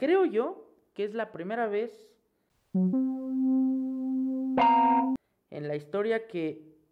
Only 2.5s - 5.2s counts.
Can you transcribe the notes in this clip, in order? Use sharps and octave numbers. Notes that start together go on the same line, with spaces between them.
F#3
C4
B3 F5 A#5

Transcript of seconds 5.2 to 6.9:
en la historia que